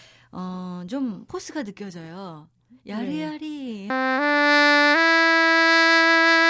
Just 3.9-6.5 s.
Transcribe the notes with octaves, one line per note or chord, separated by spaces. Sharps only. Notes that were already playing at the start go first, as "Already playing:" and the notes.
Already playing: C4
D4
E4